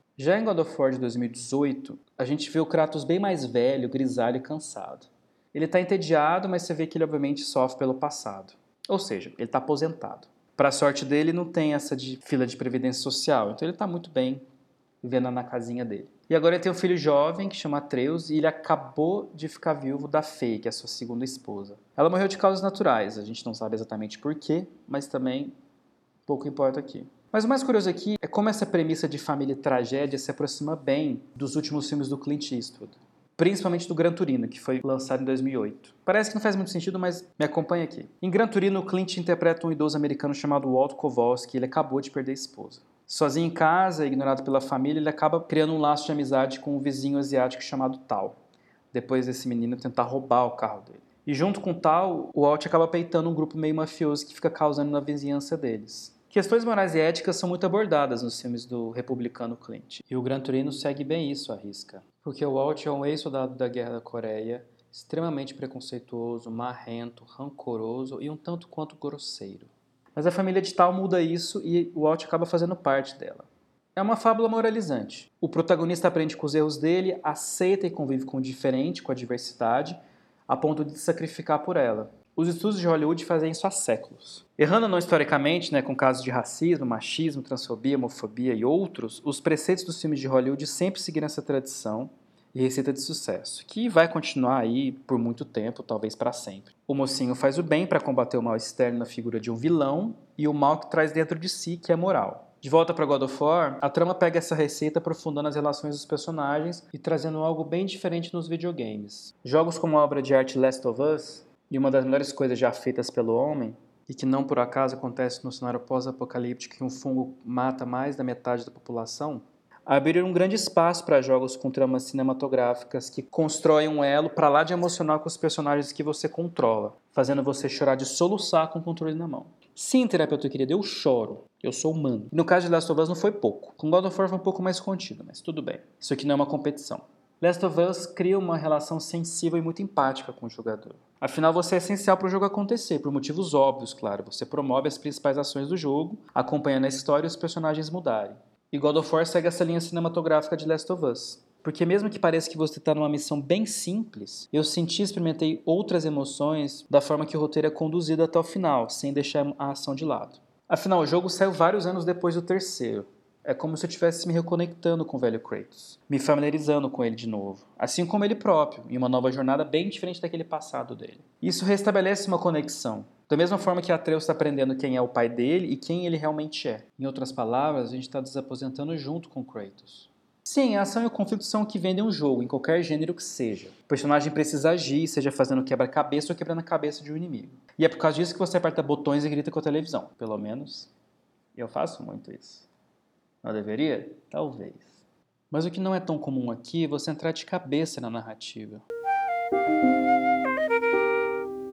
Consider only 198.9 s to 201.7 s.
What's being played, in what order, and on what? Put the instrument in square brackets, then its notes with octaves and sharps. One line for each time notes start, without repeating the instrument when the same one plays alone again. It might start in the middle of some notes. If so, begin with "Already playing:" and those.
Already playing: [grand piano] A#4
[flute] G5
F5
[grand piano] G4 [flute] F5
[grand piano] D#4
C4
[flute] C5
D#5
A#4
A#4
[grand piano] G4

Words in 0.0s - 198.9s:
Já em God of War de 2018, a gente vê o Kratos bem mais velho, grisalho e cansado. Ele está entediado, mas você vê que ele obviamente sofre pelo passado. Ou seja, ele está aposentado. Para sorte dele, não tem essa de fila de previdência social, então ele está muito bem vivendo na casinha dele. E agora ele tem um filho jovem que chama Atreus e ele acabou de ficar viúvo da Fei, que é a sua segunda esposa. Ela morreu de causas naturais, a gente não sabe exatamente porquê, mas também pouco importa aqui. Mas o mais curioso aqui é como essa premissa de família e tragédia se aproxima bem dos últimos filmes do Clint Eastwood principalmente do Gran Turino, que foi lançado em 2008. Parece que não faz muito sentido, mas me acompanha aqui. Em Gran Turino, Clint interpreta um idoso americano chamado Walt Kowalski, ele acabou de perder a esposa. Sozinho em casa, ignorado pela família, ele acaba criando um laço de amizade com um vizinho asiático chamado Tal, depois desse menino tentar roubar o carro dele. E junto com Tal, o Walt acaba peitando um grupo meio mafioso que fica causando na vizinhança deles. Questões morais e éticas são muito abordadas nos filmes do republicano Clint, e o Gran Turino segue bem isso à risca. Porque o Walt é um ex-soldado da Guerra da Coreia, extremamente preconceituoso, marrento, rancoroso e um tanto quanto grosseiro. Mas a família de Tal muda isso e o Walt acaba fazendo parte dela. É uma fábula moralizante. O protagonista aprende com os erros dele, aceita e convive com o diferente, com a diversidade, a ponto de se sacrificar por ela. Os estudos de Hollywood fazem isso há séculos. Errando não historicamente, né, com casos de racismo, machismo, transfobia, homofobia e outros, os preceitos dos filmes de Hollywood sempre seguiram essa tradição e receita de sucesso, que vai continuar aí por muito tempo, talvez para sempre. O mocinho faz o bem para combater o mal externo na figura de um vilão e o mal que traz dentro de si, que é moral. De volta para God of War, a trama pega essa receita aprofundando as relações dos personagens e trazendo algo bem diferente nos videogames. Jogos como a obra de arte Last of Us e uma das melhores coisas já feitas pelo homem, e que não por acaso acontece no cenário pós-apocalíptico que um fungo mata mais da metade da população, abriram um grande espaço para jogos com tramas cinematográficas que constroem um elo para lá de emocional com os personagens que você controla, fazendo você chorar de soluçar com o controle na mão. Sim, terapeuta querida, eu choro. Eu sou humano. no caso de Last of Us não foi pouco. Com God of War foi um pouco mais contido, mas tudo bem. Isso aqui não é uma competição. Last of Us cria uma relação sensível e muito empática com o jogador. Afinal, você é essencial para o jogo acontecer, por motivos óbvios, claro. Você promove as principais ações do jogo, acompanhando a história e os personagens mudarem. E God of War segue essa linha cinematográfica de Last of Us. Porque mesmo que pareça que você está numa missão bem simples, eu senti e experimentei outras emoções da forma que o roteiro é conduzido até o final, sem deixar a ação de lado. Afinal, o jogo saiu vários anos depois do terceiro, é como se eu estivesse me reconectando com o velho Kratos, me familiarizando com ele de novo, assim como ele próprio, em uma nova jornada bem diferente daquele passado dele. Isso restabelece uma conexão, da mesma forma que Atreus está aprendendo quem é o pai dele e quem ele realmente é. Em outras palavras, a gente está desaposentando junto com Kratos. Sim, a ação e o conflito são o que vendem um jogo, em qualquer gênero que seja. O personagem precisa agir, seja fazendo quebra-cabeça ou quebrando a cabeça de um inimigo. E é por causa disso que você aperta botões e grita com a televisão. Pelo menos eu faço muito isso. Não deveria? Talvez. Mas o que não é tão comum aqui é você entrar de cabeça na narrativa.